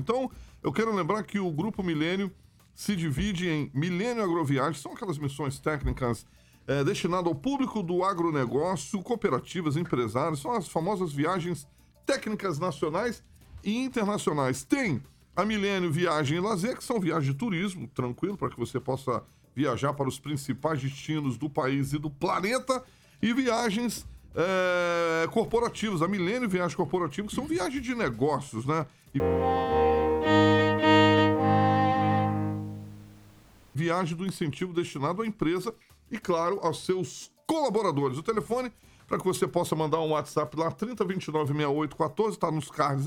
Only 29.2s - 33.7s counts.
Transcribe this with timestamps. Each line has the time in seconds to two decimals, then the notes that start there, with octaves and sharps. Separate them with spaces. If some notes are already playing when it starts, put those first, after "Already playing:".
Already playing: F2 C3 D#3
29.39 C4
29.67 D#2 D#3
30.23 G#2 D#3 D#4
30.80 G#2 D#3 D#4
31.36 G#2 D#3 C4
31.93 G#2 D#3